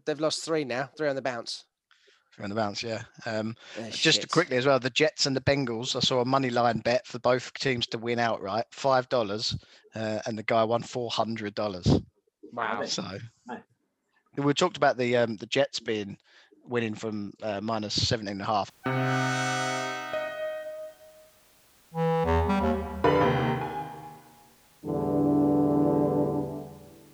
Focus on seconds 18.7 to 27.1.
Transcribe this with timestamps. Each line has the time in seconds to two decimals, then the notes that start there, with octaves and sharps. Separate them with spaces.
18.86 C3 D#4 E5 F#5
20.13 D#5
21.94 E3
22.25 E2
22.48 G3
22.61 D#2
23.04 F1 D3 G4 B4 F5 B5
23.21 D#2 C3
23.61 G#5
24.84 E2 A2 D3 E3 G3 D4